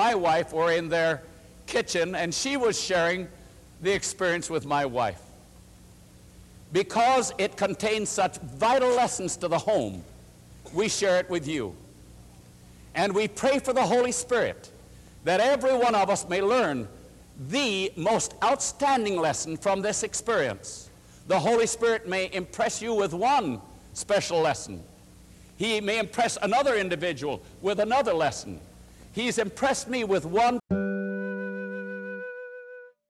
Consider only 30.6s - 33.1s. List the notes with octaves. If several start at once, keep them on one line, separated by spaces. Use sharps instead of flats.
G3 B4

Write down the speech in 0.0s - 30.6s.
my wife were in their kitchen, and she was sharing the experience with my wife. Because it contains such vital lessons to the home, we share it with you. And we pray for the Holy Spirit that every one of us may learn the most outstanding lesson from this experience. The Holy Spirit may impress you with one special lesson. He may impress another individual with another lesson. He's impressed me with one